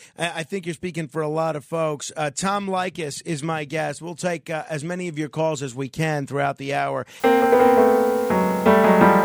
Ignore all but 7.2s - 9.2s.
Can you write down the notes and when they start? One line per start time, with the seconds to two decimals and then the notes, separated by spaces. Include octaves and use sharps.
7.24 A#3 C4
7.42 A#3 C4
7.52 B3
7.59 A#3 C4
7.77 A3 B3
8.30 F#3 G#3
8.66 G3 A3
8.84 F#3 G#3
9.01 F3 G3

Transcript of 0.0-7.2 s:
I think you're speaking for a lot of folks. Uh, Tom Leykis is my guest. We'll take uh, as many of your calls as we can throughout the hour.